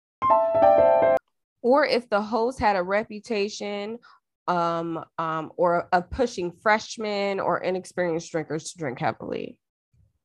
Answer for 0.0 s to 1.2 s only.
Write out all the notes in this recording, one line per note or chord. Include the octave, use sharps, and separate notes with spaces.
C6
E5 A5
E5
D5 G5
C5 E5
C5 E5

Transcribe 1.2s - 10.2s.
Or if the host had a reputation um, um, or of pushing freshmen or inexperienced drinkers to drink heavily.